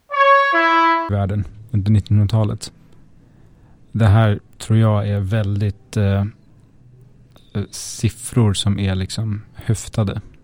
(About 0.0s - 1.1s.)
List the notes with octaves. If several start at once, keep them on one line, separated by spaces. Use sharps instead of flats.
C#5
E4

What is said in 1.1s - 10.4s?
världen under 1900-talet. Det här tror jag är väldigt eh, siffror som är liksom höftade